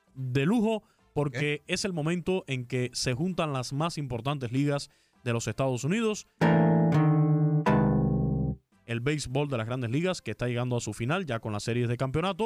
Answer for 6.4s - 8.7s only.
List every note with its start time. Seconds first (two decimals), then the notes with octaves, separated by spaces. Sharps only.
6.41 E3 A3 A#3 D4 A#4
6.92 D3 D#3
7.66 C2 D#3 G#3 B4 A5 B5